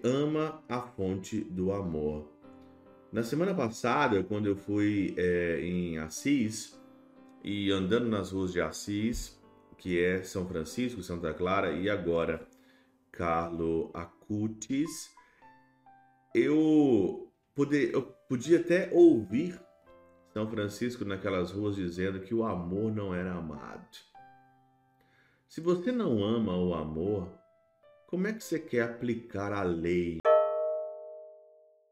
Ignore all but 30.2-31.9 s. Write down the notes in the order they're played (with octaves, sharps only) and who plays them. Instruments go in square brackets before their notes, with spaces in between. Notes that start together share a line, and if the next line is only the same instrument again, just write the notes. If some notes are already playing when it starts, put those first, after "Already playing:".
[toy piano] G#4 A#4 D#5 F5 A5 C#6